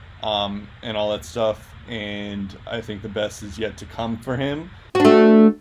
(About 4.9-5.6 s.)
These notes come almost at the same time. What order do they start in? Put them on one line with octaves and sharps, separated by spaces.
F#4 D4 A3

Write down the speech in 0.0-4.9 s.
um, and all that stuff. And I think the best is yet to come for him.